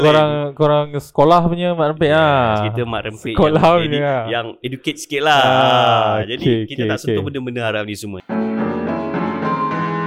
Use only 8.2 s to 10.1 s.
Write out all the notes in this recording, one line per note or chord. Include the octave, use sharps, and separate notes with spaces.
A2 F#3 A3 C#4 E4
F2 C#3 F#3 A#3 D4
D#3 G#3 C#4 E4
F#2 D3 F3 A3 C#4
D#3 G#3 C4
G#2 E3 G#3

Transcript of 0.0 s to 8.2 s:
korang, korang sekolah punya Mak Rempit Ya, lah. Cerita mak rempit Sekolah yang, punya edu- lah. yang educate sikit lah. Ah, Ah, Jadi okay, kita okay, tak sentuh benda-benda haram ni semua.